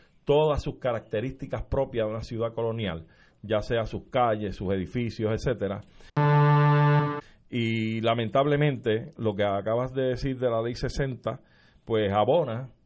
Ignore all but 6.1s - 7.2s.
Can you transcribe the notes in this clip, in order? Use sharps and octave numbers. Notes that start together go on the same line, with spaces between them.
D3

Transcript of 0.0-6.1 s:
todas sus características propias de una ciudad colonial, ya sea sus calles, sus edificios, etcétera.